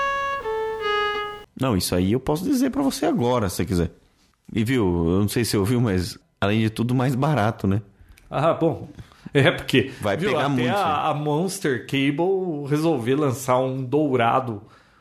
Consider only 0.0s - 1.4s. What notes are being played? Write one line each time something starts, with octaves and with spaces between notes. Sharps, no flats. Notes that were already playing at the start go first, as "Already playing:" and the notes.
Already playing: C#5
A4
G#4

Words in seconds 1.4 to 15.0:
Não, isso aí eu posso dizer pra você agora, se você quiser. E viu, eu não sei se você ouviu, mas além de tudo, mais barato, né? Ah, bom. É porque Vai viu, pegar até muito, a, a Monster Cable resolver lançar um dourado.